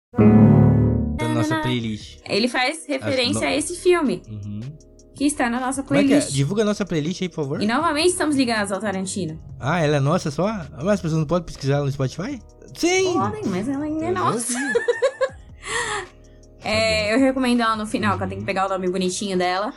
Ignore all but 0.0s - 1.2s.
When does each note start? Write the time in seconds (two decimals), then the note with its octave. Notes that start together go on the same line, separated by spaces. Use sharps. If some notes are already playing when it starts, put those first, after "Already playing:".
0.18 D2 A2 F#3 G#3 B3